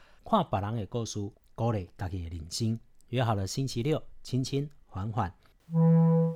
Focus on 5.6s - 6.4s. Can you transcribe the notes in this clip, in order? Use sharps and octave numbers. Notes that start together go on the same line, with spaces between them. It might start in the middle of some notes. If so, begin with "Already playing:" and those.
E3